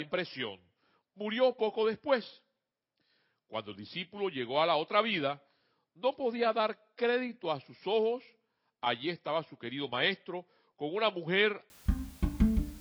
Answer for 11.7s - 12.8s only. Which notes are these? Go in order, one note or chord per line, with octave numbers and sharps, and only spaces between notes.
C4
D4
A3
D4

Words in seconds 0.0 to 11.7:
impresión, murió poco después. Cuando el discípulo llegó a la otra vida, no podía dar crédito a sus ojos allí estaba su querido maestro con una mujer